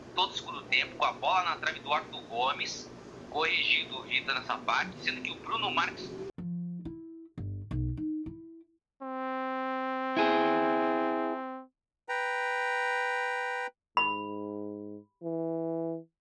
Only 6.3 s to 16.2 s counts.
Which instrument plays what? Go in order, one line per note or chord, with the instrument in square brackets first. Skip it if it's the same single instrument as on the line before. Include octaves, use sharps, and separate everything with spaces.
[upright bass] F3
E4
G1
B1
D#4
E4
[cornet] C4
[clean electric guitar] E4 G#4
[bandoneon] B4 G5 A#5
[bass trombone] G#2 [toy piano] B5
[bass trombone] E3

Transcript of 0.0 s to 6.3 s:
todo o segundo tempo, com a bola na trave do Arthur Gomes, corrigindo o Vitor nessa parte, sendo que o Bruno Marques,